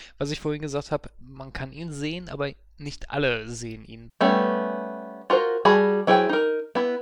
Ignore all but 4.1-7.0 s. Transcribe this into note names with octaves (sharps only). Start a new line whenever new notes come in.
G3 A3 B3 C#4
F4 F#4 A#4 C5
G3 F#4 G#4 A5 B5
F#3 E4 G#4 C5 G5
D#4 A#4
B3 E4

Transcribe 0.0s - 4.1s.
was ich vorhin gesagt habe, man kann ihn sehen, aber nicht alle sehen ihn.